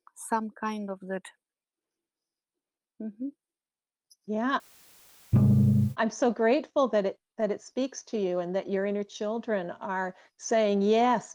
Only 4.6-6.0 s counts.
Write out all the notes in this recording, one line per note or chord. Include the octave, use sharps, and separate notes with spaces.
G#2 C3 G3 G#3